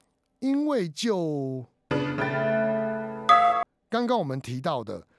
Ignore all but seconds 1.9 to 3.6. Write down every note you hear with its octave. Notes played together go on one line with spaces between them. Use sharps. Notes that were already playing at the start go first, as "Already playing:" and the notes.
C#3 B3 D4
A2 C#3 B4 G5 B5 A6
C#5 F5 D#6 E6 G#6 B6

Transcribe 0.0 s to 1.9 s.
因为就